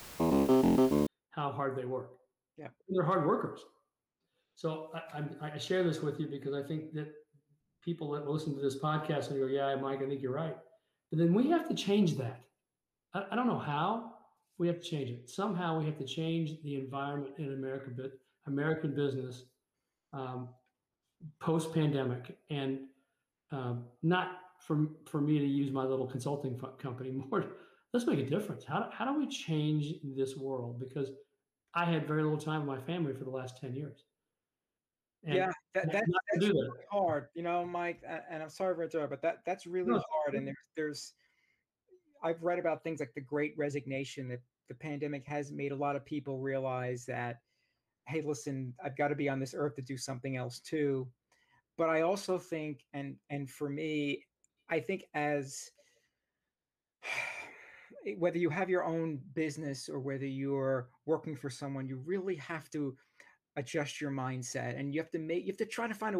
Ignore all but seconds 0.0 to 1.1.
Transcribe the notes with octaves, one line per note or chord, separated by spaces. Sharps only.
E2
C#2
C3
F1
C3
D2